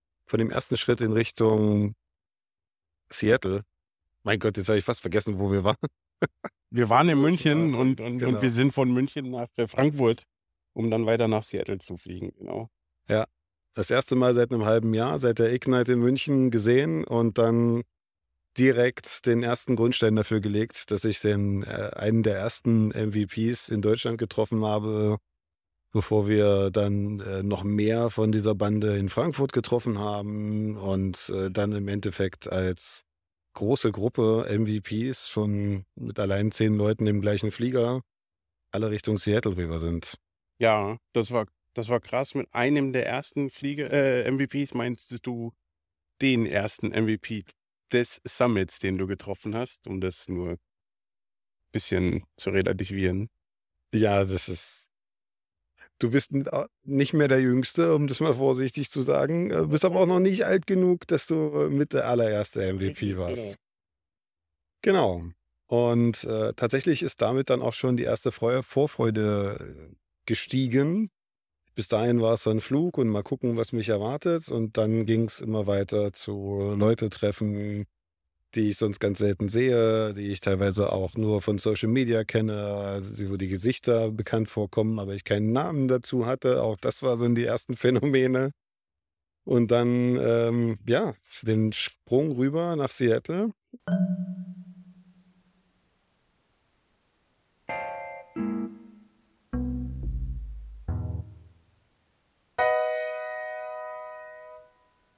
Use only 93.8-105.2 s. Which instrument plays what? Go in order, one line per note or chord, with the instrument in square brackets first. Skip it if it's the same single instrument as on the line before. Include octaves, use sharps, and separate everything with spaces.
[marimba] F3 F#3
[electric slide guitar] C5 C#5 D#5 F5 G5 A5
G#3 A#3 E4
[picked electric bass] C2 [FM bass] B3
[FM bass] G#1
[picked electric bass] E2 G#2 B2
[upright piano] B4 D#5 F#5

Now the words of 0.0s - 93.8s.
von dem ersten Schritt in Richtung Seattle. Mein Gott, jetzt habe ich fast vergessen, wo wir waren. Wir waren in München und, und, Genau. und wir sind von München nach äh, Frankfurt, um dann weiter nach Seattle zu fliegen. Genau. Ja, das erste Mal seit einem halben Jahr, seit der Ignite in München gesehen und dann direkt den ersten Grundstein dafür gelegt, dass ich den äh, einen der ersten MVPs in Deutschland getroffen habe, bevor wir dann äh, noch mehr von dieser Bande in Frankfurt getroffen haben und äh, dann im Endeffekt als große Gruppe MVPs schon mit allein zehn Leuten im gleichen Flieger alle Richtung Seattle rüber sind. Ja, das war, das war krass. Mit einem der ersten Fliege, äh, MVPs meinst du den ersten MVP des Summits, den du getroffen hast, um das nur ein bisschen zu relativieren. Ja, das ist. Du bist nicht mehr der Jüngste, um das mal vorsichtig zu sagen. Du bist aber auch noch nicht alt genug, dass du mit der allererste MVP warst. Genau. Und äh, tatsächlich ist damit dann auch schon die erste Freu Vorfreude äh, gestiegen. Bis dahin war es so ein Flug und mal gucken, was mich erwartet. Und dann ging es immer weiter zu Leute treffen, die ich sonst ganz selten sehe, die ich teilweise auch nur von Social Media kenne, wo die Gesichter bekannt vorkommen, aber ich keinen Namen dazu hatte. Auch das war so in die ersten Phänomene. Und dann, ähm, ja, den Sprung rüber nach Seattle.